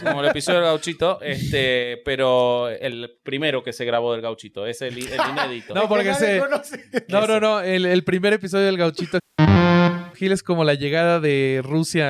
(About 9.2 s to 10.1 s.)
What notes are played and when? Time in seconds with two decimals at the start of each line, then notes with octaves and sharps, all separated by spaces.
9.39 D#3
9.47 G2
9.56 F3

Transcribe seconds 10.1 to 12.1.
Gil es como la llegada de Rusia